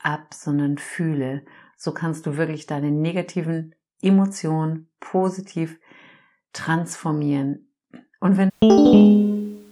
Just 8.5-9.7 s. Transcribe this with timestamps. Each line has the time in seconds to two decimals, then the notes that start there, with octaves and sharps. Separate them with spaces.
8.62 A3
8.70 G4
8.78 D4
8.85 B3
8.93 G#3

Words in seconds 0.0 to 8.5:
ab, sondern fühle. So kannst du wirklich deine negativen Emotionen positiv transformieren. Und wenn